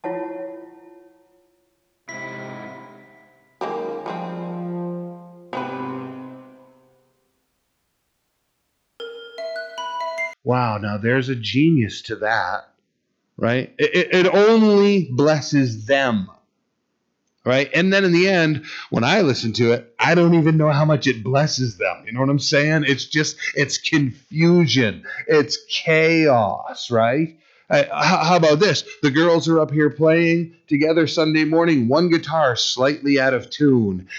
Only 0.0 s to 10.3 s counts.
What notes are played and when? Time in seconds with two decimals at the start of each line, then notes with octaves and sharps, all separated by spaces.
0.04 E4 F4 C#5 F#5 A5
2.09 G#2 C3 E4 B6
3.61 F#2 D#3 G#3 A#3 G4 A#4
4.06 F3 G3 G#3 C4
5.53 G#2 C3 B3 C4 B4
9.00 A#4
9.38 E5
9.56 F#6
9.78 B5
10.01 E5
10.18 C7